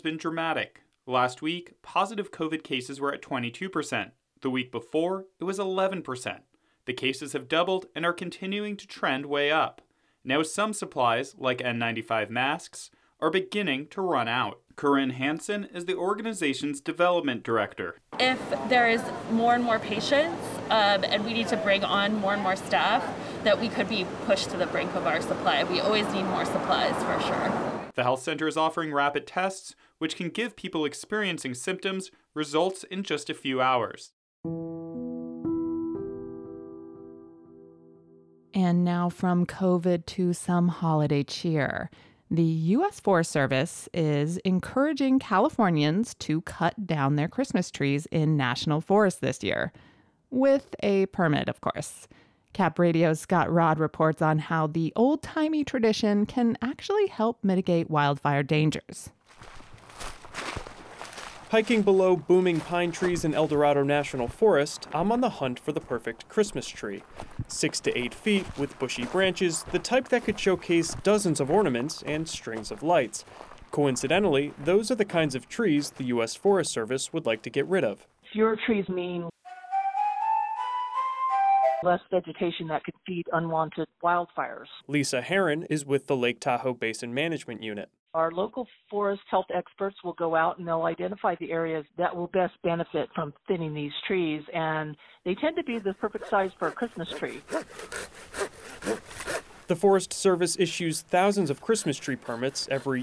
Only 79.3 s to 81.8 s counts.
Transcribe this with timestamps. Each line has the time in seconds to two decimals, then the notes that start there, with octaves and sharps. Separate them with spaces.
79.46 F#5
79.71 G5
79.95 G#5
80.20 A5
80.57 B5
80.94 C6
81.30 G5
81.62 E5